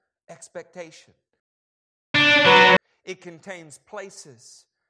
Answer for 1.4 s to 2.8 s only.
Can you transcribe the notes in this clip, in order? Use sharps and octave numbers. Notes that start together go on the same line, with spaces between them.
D4
F#3 B4